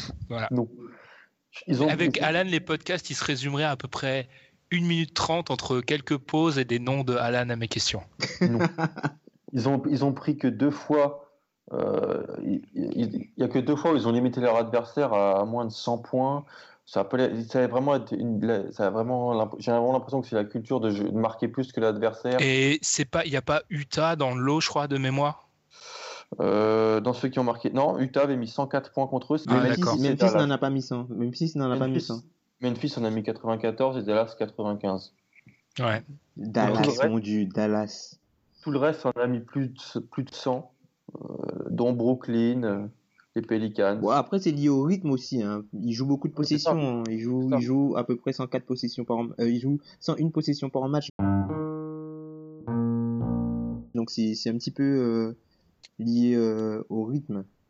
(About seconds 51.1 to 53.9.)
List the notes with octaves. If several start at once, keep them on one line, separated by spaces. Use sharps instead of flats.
G2
D#3
A#2
A#1